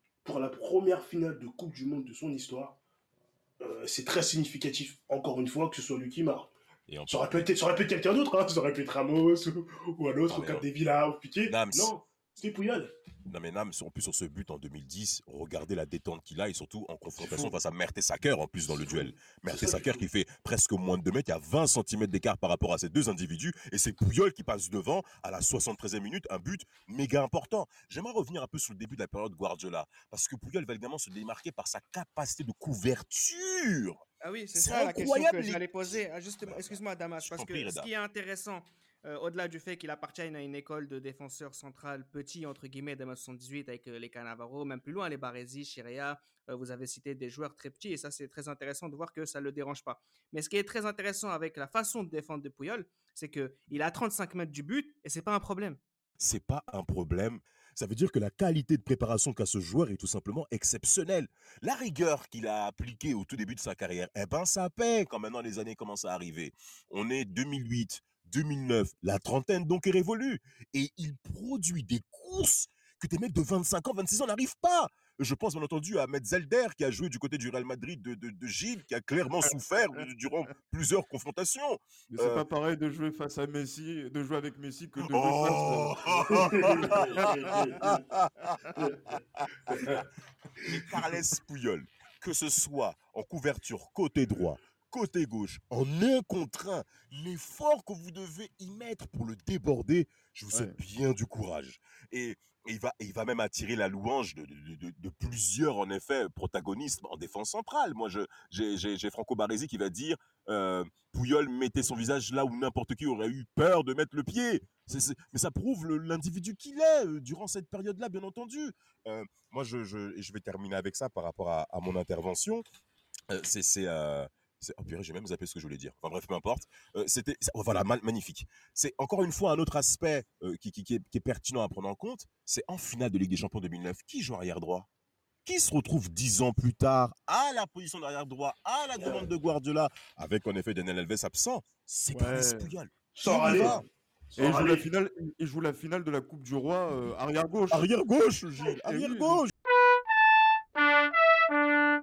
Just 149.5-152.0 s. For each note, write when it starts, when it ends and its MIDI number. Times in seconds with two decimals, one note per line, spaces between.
149.66 149.96 71
150.09 150.56 81
150.77 151.05 62
151.13 151.44 76
151.51 151.96 62